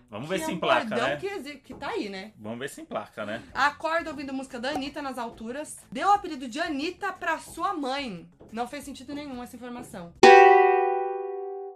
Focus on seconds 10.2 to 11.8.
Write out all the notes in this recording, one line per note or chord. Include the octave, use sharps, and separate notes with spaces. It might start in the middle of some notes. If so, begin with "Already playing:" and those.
F#4 G4 B4